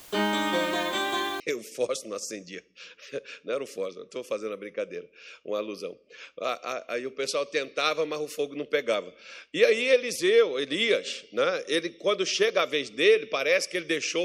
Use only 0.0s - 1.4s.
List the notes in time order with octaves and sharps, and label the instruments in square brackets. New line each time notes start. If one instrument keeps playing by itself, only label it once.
[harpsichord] G#3 [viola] D#4
[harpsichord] D4
F3
F4
[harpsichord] D4 [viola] G4
[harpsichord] F4